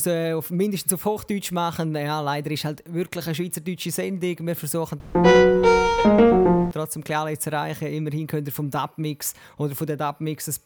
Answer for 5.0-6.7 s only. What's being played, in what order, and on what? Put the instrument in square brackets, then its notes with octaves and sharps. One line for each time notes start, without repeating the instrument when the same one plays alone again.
[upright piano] F3
[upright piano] F#3 [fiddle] B4
[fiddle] A#4
[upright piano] G#3
A#3
F#3
F3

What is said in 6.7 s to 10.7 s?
trotzdem alle zu erreichen. Immerhin könnt ihr vom Dub-Mix oder von den Dub-Mixes